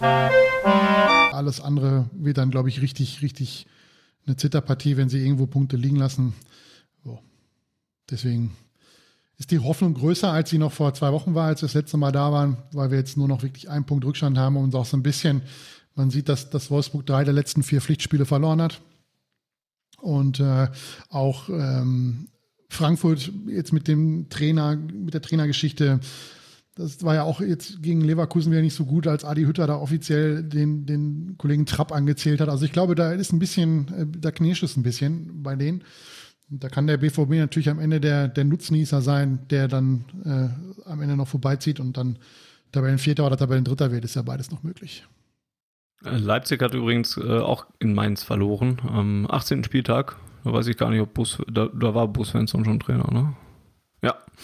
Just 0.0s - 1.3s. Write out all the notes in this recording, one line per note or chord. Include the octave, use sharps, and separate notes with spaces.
C3 A#3
C5
G3 G#3
E3 C#4 A#5 D6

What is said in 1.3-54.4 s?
Alles andere wird dann, glaube ich, richtig, richtig eine Zitterpartie, wenn sie irgendwo Punkte liegen lassen. So. Deswegen ist die Hoffnung größer, als sie noch vor zwei Wochen war, als wir das letzte Mal da waren, weil wir jetzt nur noch wirklich einen Punkt Rückstand haben und auch so ein bisschen, man sieht, dass, dass Wolfsburg drei der letzten vier Pflichtspiele verloren hat. Und äh, auch ähm, Frankfurt jetzt mit dem Trainer, mit der Trainergeschichte das war ja auch jetzt gegen Leverkusen wieder nicht so gut, als Adi Hütter da offiziell den, den Kollegen Trapp angezählt hat. Also ich glaube, da ist ein bisschen, äh, da knirscht es ein bisschen bei denen. Da kann der BVB natürlich am Ende der, der Nutznießer sein, der dann äh, am Ende noch vorbeizieht und dann Tabellenvierter oder Tabellendritter wird, ist ja beides noch möglich. Leipzig hat übrigens äh, auch in Mainz verloren am 18. Spieltag. Da weiß ich gar nicht, ob Bus, da, da war Bus Svensson schon Trainer, ne? Ja,